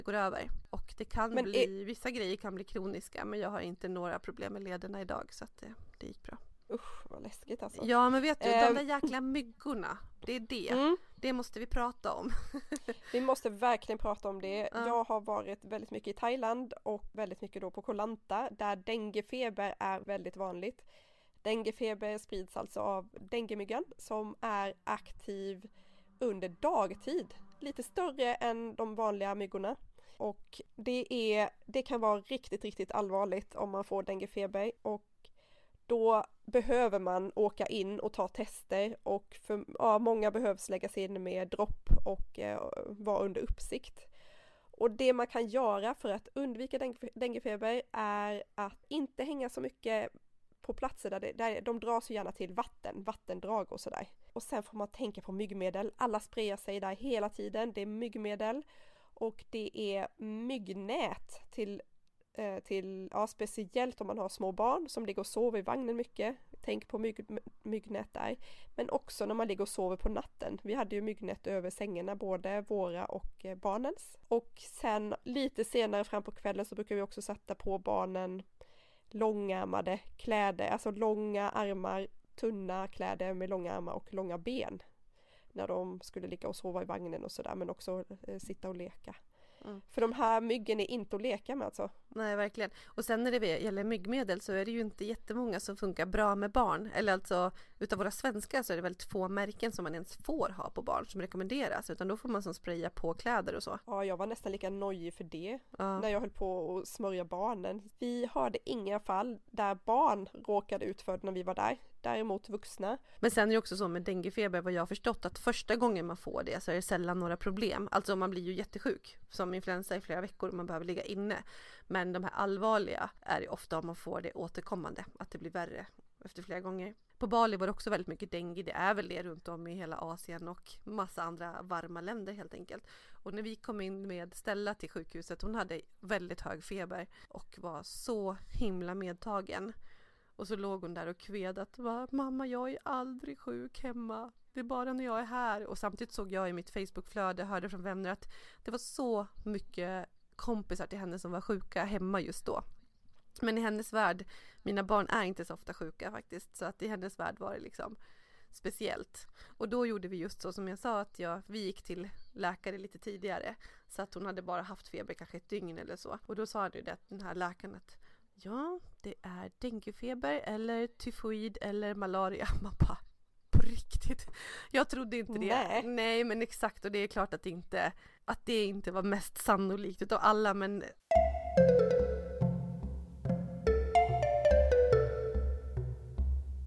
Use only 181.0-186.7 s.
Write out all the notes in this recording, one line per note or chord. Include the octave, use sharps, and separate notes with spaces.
E5
C2 F5
C3 F3 C5
B4
A4
B4
C2
C3 F3
C2
C3 F3
C2 A4
F5
B2
D5
D5
C2 C5
B4
B2 A4
C2
B2
C2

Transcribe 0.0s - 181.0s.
går över. Och det kan men bli, är... vissa grejer kan bli kroniska men jag har inte några problem med lederna idag så att det, det gick bra. Usch vad läskigt alltså. Ja men vet du, eh. de där jäkla myggorna, det är det. Mm. Det måste vi prata om. vi måste verkligen prata om det. Ja. Jag har varit väldigt mycket i Thailand och väldigt mycket då på Koh Lanta där denguefeber är väldigt vanligt. Denguefeber sprids alltså av denguemyggan som är aktiv under dagtid, lite större än de vanliga myggorna. Och det, är, det kan vara riktigt, riktigt allvarligt om man får denguefeber och då behöver man åka in och ta tester och för, ja, många behövs läggas in med dropp och eh, vara under uppsikt. Och det man kan göra för att undvika denguefeber är att inte hänga så mycket på platser där, det, där de drar så gärna till vatten, vattendrag och sådär. Och sen får man tänka på myggmedel. Alla sprayar sig där hela tiden. Det är myggmedel och det är myggnät till Eh, till, ja speciellt om man har små barn som ligger och sover i vagnen mycket. Tänk på mygg, myggnät där. Men också när man ligger och sover på natten. Vi hade ju myggnät över sängarna, både våra och eh, barnens. Och sen lite senare fram på kvällen så brukar vi också sätta på barnen långärmade kläder, alltså långa armar, tunna kläder med långa armar och långa ben. När de skulle ligga och sova i vagnen och sådär men också eh, sitta och leka. Mm. För de här myggen är inte att leka med alltså. Nej, verkligen. Och sen när det gäller myggmedel så är det ju inte jättemånga som funkar bra med barn. Eller alltså utav våra svenska så är det väldigt få märken som man ens får ha på barn som rekommenderas. Utan då får man som spraya på kläder och så. Ja, jag var nästan lika nojig för det. Ja. När jag höll på att smörja barnen. Vi hörde inga fall där barn råkade ut för det när vi var där däremot vuxna. Men sen är det också så med denguefeber vad jag har förstått att första gången man får det så är det sällan några problem. Alltså man blir ju jättesjuk som influensa i flera veckor och man behöver ligga inne. Men de här allvarliga är det ofta om man får det återkommande, att det blir värre efter flera gånger. På Bali var det också väldigt mycket dengue. Det är väl det runt om i hela Asien och massa andra varma länder helt enkelt. Och när vi kom in med Stella till sjukhuset, hon hade väldigt hög feber och var så himla medtagen. Och så låg hon där och kved att mamma jag är aldrig sjuk hemma. Det är bara när jag är här. Och samtidigt såg jag i mitt Facebookflöde, hörde från vänner att det var så mycket kompisar till henne som var sjuka hemma just då. Men i hennes värld, mina barn är inte så ofta sjuka faktiskt, så att i hennes värld var det liksom speciellt. Och då gjorde vi just så som jag sa att jag, vi gick till läkare lite tidigare så att hon hade bara haft feber kanske ett dygn eller så. Och då sa han ju det, den här läkaren att ja, det är denguefeber eller tyfoid eller malaria. Man bara, på riktigt? Jag trodde inte det. Nej. Nej, men exakt och det är klart att det inte, att det inte var mest sannolikt utav alla, men